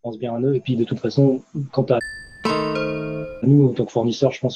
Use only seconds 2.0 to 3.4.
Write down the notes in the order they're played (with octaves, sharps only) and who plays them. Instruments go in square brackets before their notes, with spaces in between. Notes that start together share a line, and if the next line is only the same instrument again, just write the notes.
[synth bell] A6
[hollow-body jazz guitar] D#3 A3 [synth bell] B5 C6
[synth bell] C5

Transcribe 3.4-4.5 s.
nous, en tant que fournisseurs, je pense